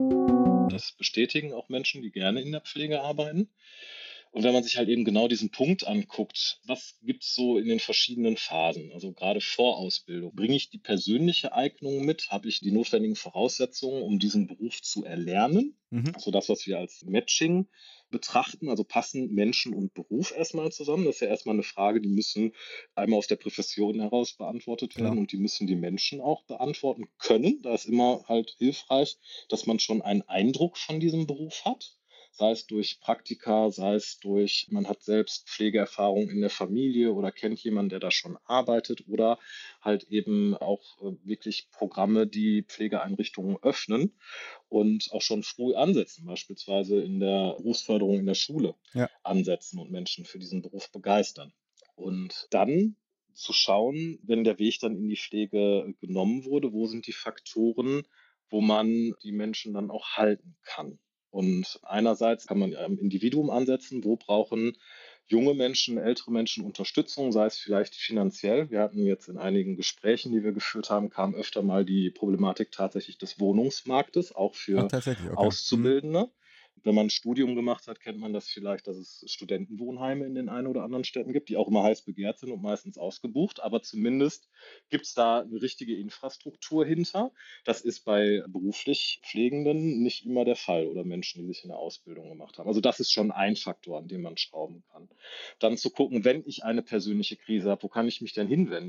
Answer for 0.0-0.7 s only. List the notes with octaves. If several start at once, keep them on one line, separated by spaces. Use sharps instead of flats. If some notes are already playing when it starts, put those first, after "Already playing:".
Already playing: C4
F#4
B3
F#3